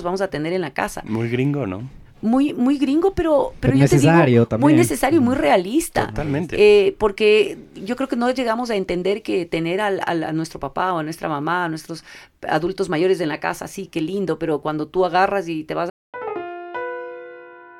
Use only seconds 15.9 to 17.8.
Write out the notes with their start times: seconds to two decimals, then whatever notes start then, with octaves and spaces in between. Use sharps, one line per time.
16.14 B4
16.21 A4
16.27 G#4
16.36 F4
16.74 B4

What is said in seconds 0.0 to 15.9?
vamos a tener en la casa. Muy gringo, ¿no? muy, muy gringo, pero, pero, yo necesario te digo, muy necesario, muy realista. Totalmente. Eh, porque yo creo que no llegamos a entender que tener al, a nuestro papá o a nuestra mamá, a nuestros adultos mayores en la casa, sí, qué lindo, pero cuando tú agarras y te vas